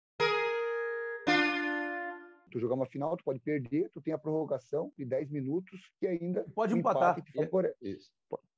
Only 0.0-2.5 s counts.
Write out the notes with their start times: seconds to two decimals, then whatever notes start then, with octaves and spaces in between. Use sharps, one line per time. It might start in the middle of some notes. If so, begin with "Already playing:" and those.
0.20 G#4 A#4
1.27 D4 F4